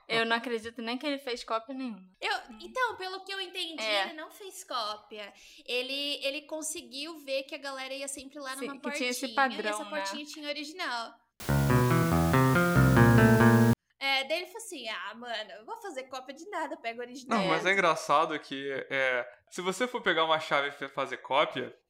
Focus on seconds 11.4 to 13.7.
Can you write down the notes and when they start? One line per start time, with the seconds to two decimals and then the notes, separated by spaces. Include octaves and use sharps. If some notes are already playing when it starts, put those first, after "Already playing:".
11.49 C#2
11.70 B2
11.91 E3
12.12 E2
12.33 C3
12.55 F3
12.76 C2
12.97 A#2
13.18 A3
13.40 A#2